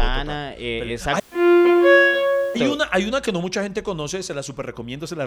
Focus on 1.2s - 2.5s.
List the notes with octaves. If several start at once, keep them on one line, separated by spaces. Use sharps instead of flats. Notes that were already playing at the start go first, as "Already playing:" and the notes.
F4
C#5